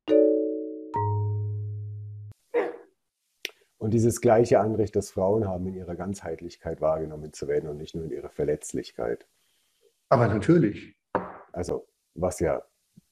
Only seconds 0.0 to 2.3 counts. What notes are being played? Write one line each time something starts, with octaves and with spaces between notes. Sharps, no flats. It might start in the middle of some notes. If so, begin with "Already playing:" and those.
D#4 F#4 A4 C#5 D5
G#2 A#5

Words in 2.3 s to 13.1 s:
Und dieses gleiche Anrecht, das Frauen haben, in ihrer Ganzheitlichkeit wahrgenommen zu werden und nicht nur in ihrer Verletzlichkeit. Aber natürlich. Also, was ja